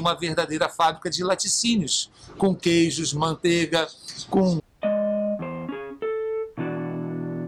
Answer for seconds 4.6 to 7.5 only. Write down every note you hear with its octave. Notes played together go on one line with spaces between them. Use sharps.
G#3 D5 D#5
E2 C5
C#4 G#4
A4
B2 E3 D4 F#4 D5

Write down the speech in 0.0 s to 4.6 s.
uma verdadeira fábrica de laticínios, com queijos, manteiga, com